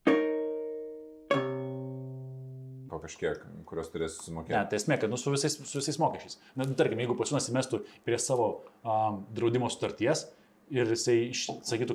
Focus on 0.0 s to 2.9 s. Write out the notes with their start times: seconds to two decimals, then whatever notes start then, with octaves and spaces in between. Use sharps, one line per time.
0.07 D#4 A#4 C#5
1.31 C3 C#5